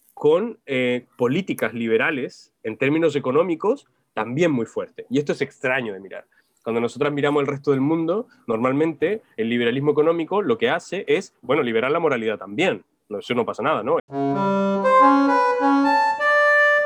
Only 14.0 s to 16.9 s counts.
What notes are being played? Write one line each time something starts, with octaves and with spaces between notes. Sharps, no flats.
C#3
G3
C5
C#4
B4
C#4
A5
D5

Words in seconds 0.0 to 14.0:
con eh, políticas liberales en términos económicos también muy fuerte. Y esto es extraño de mirar. Cuando nosotros miramos el resto del mundo, normalmente el liberalismo económico lo que hace es, bueno, liberar la moralidad también, no, eso no pasa nada, ¿no?